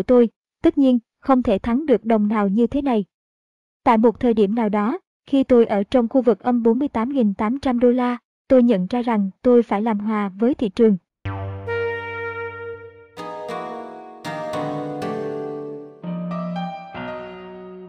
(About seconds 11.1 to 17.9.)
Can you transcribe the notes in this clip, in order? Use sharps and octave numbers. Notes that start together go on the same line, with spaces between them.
G2
A#4
B3 D#4 G#4
A#3 E4 F#4
D#3 A#3 D#4 G4 D#5 F5
D3 G#3 B3 C4 F#4
F#3 A3 D4 G4
F3 D#4 D5
D#5 E5 D6
G5
B1 F#3 A#5
D#5